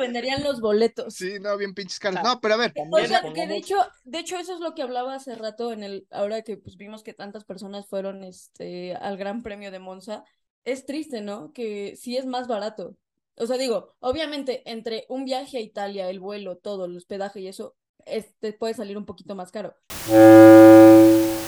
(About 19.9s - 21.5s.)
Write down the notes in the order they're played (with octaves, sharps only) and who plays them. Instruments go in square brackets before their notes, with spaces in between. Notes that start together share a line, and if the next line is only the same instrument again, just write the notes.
[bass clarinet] A2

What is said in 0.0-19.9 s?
venderían los boletos? Sí, no, bien pinches O caros. sea, No, pero a ver, También Oigan, que de hecho, de hecho eso es lo que hablaba hace rato en el, ahora que pues vimos que tantas personas fueron este al Gran Premio de Monza, es triste, ¿no? Que sí es más barato. O sea, digo, obviamente entre un viaje a Italia, el vuelo, todo, el hospedaje y eso, este puede salir un poquito más caro.